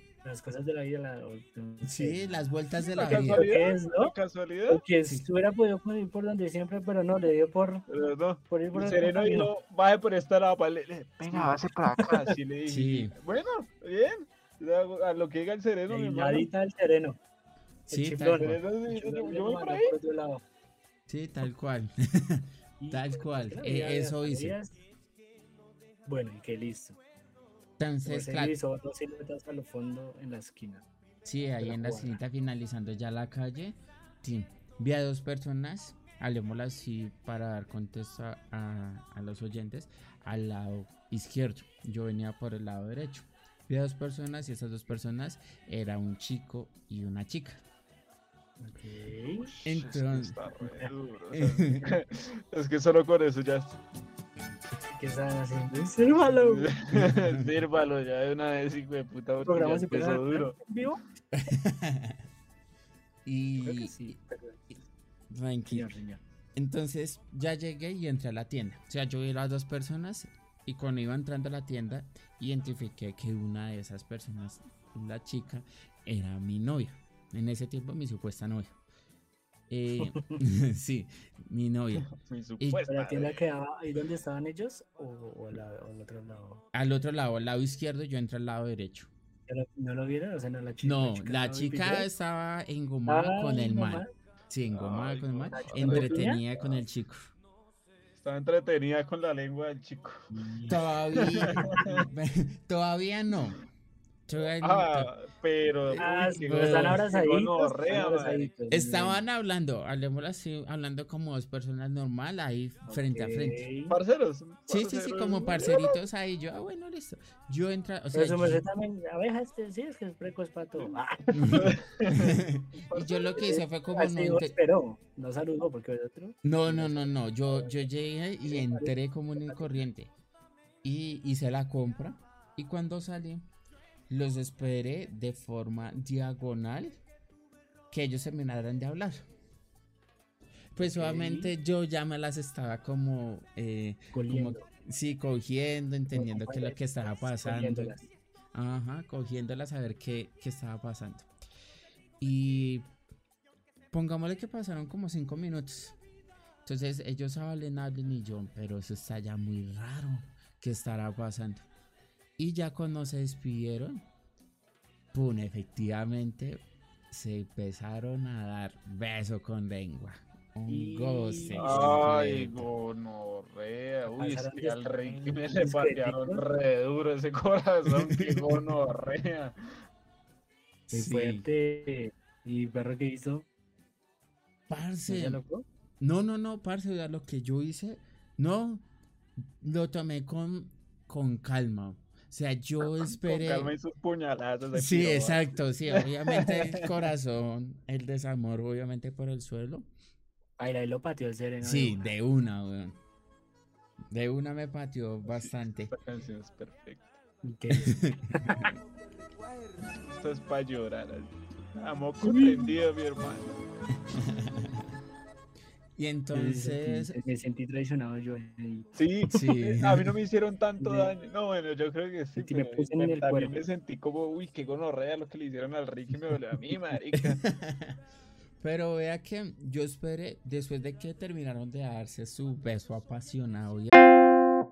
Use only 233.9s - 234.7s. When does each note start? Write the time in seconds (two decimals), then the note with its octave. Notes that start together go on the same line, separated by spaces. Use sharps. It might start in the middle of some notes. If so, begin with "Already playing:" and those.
233.93 C4 F4